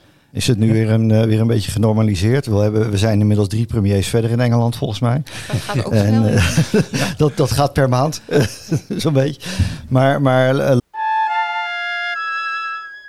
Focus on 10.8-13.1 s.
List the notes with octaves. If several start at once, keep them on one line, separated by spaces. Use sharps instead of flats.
G#5 A5
F5
G#6
E6